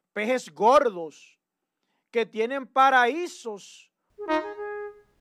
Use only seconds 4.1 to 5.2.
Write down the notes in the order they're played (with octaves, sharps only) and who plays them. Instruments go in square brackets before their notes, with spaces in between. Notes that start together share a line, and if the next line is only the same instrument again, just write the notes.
[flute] G#4
[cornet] D#4 [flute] F4
[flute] G#4
G#4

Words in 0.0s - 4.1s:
pejes gordos, que tienen paraísos,